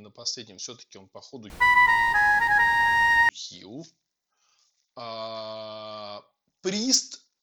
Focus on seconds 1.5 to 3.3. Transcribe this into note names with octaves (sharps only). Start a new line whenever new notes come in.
B5
B5
A#5
G#5
A#5
G#5
A#5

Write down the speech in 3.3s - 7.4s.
хил. А, Прист